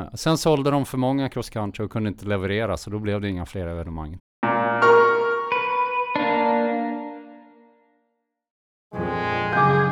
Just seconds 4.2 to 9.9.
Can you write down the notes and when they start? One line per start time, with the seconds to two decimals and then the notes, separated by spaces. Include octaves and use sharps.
4.43 A#2
4.82 A#4 C#6 F6
5.52 B4
6.16 A#3 D4
8.93 A#1 F2 G#3
9.53 F#1 G#4 D6 G6